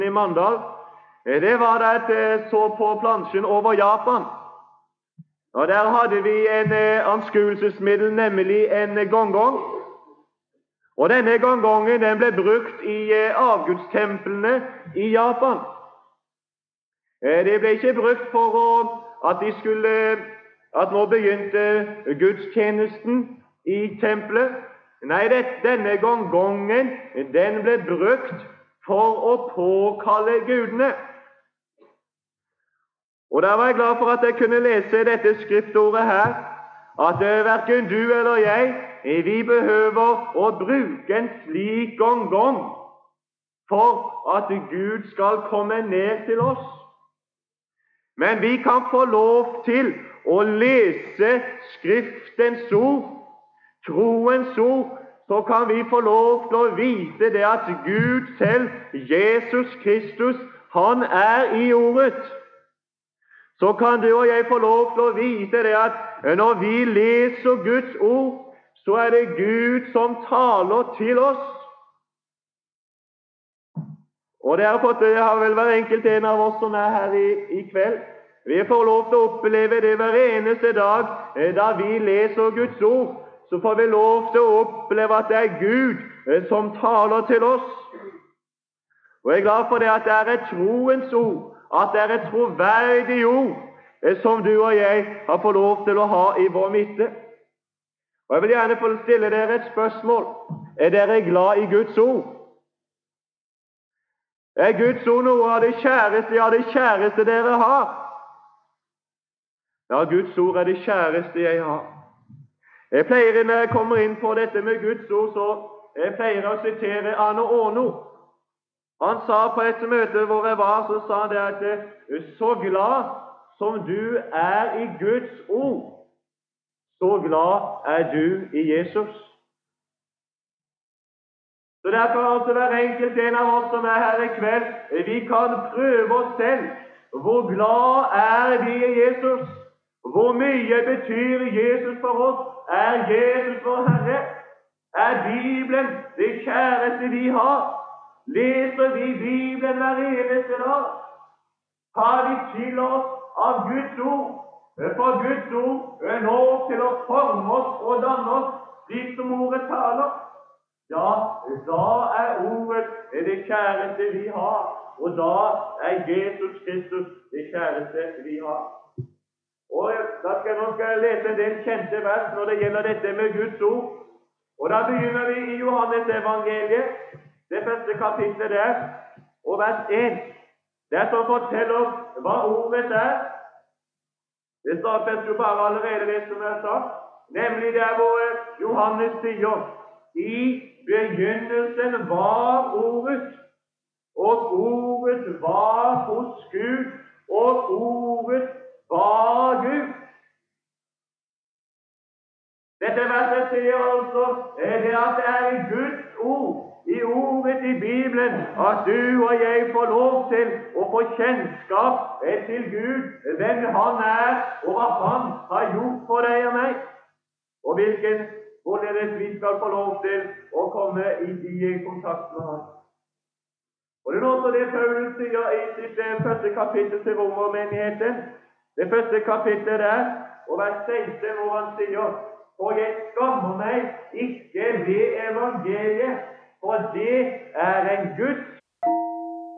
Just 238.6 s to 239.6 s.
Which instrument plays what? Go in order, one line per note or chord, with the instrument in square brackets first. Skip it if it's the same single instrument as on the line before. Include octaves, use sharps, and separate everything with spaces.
[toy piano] E4 F5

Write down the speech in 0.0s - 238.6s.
i Mandal, eh, det var da jeg eh, så på plansjen over Japan. Og Der hadde vi en eh, anskuelsesmiddel, nemlig en gongong. Og Denne gongongen den ble brukt i eh, avgudstemplene i Japan. Eh, det ble ikke brukt for å, at de skulle at nå begynte gudstjenesten i tempelet. Nei, denne gongongen den ble brukt for å påkalle gudene. Og Da var jeg glad for at jeg kunne lese dette skriftordet her, at eh, verken du eller jeg vi behøver å bruke en slik gong-gong for at Gud skal komme ned til oss. Men vi kan få lov til å lese Skriftens ord, troens ord, så kan vi få lov til å vite det at Gud selv, Jesus Kristus, han er i Ordet. Så kan du og jeg få lov til å vite det at når vi leser Guds ord, så er det Gud som taler til oss. Og det har, fått, det har vel hver enkelt en av oss som er her i, i kveld. Vi får lov til å oppleve det hver eneste dag eh, da vi leser Guds ord. Så får vi lov til å oppleve at det er Gud eh, som taler til oss. Og Jeg er glad for det at det er et troens ord, at det er et troverdig ord eh, som du og jeg har fått lov til å ha i vår midte. Og Jeg vil gjerne få stille dere et spørsmål. Er dere glad i Guds ord? Er Guds ord noe av det kjæreste, ja, det kjæreste dere har? Ja, Guds ord er det kjæreste jeg har. Jeg pleier Når jeg kommer inn på dette med Guds ord, så jeg pleier å sitere Arne Åno. Han sa på et møte hvor jeg var, så sa han det at så glad som du er i Guds ord, så glad er du i Jesus. Så Derfor altså hver enkelt en av oss som er her i kveld, vi kan prøve oss selv. Hvor glad er vi i Jesus? Hvor mye betyr Jesus for oss? Er Jesus vår Herre? Er Bibelen det kjæreste vi har? Leser vi Bibelen hver eneste dag? Tar vi til oss av Guds ord? For Guds ord er nå til å forme oss og danne oss slik som ordet taler. Ja, da er ordet det kjæreste vi har, og da er Jesus Kristus det kjæreste vi har. Og da skal Nå skal jeg lese en del kjente vers når det gjelder dette med Guds ord. Og Da begynner vi i Johannes evangeliet, det første kapitlet der, og vers 1. Det som forteller hva ordet er. Det startet jo bare allerede det som er sagt, nemlig der hvor Johannes sier i begynnelsen var Ordet, og Ordet var hos Gud, og Ordet var Gud. Dette verset sier altså det at det er Guds ord, i ordet i Bibelen, at du og jeg får lov til å få kjennskap til Gud, hvem Han er, og hva Han har gjort for deg og meg, og hvilken hvorledes vi skal få lov til å komme i de kontakt med Han. Og Det er også det Paulus sier i sitt eh, første kapittel til romermenigheten. Det første kapittelet der, og vers 16, hvor han sier For jeg skammer meg ikke ved evangeliet, for det er en Guds